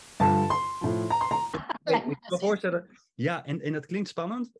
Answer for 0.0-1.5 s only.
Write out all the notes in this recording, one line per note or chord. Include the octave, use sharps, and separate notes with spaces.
G2 D3 F3 A5
C6
A2 F3
A#5
C6
A#5